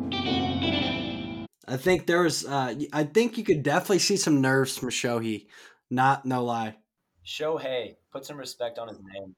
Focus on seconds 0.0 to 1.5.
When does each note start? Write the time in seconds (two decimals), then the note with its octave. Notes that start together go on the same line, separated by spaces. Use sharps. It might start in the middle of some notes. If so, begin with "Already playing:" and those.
Already playing: F#1 E2 B2 A3 C4
0.13 G4
0.26 F#1 E2 B2 A3 C4 F#4
0.63 B1 A2 E3 G3 E4
0.73 D4
0.82 C4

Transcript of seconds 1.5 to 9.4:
I think there was, uh, I think you could definitely see some nerves from Shohei. Not, no lie. Shohei, put some respect on his name.